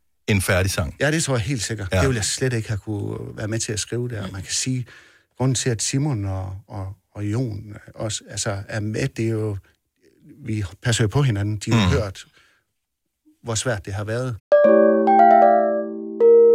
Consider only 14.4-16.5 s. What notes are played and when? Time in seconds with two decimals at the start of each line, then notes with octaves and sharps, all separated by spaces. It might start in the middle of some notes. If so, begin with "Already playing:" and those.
14.52 D5
14.64 A3 E4 G4 C#5
15.07 G5
15.19 F5
15.31 E5
15.42 D5
16.20 A#4